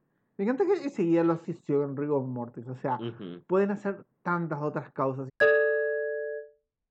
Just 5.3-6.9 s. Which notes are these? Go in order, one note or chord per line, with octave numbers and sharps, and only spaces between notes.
A4 D5 G#6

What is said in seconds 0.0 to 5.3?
Me encanta que seguía la obsesión rigor mortis. O sea, pueden hacer tantas otras causas